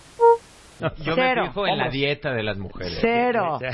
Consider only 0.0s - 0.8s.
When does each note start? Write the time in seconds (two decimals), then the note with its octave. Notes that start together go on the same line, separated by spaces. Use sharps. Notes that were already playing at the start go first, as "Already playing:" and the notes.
0.21 A#4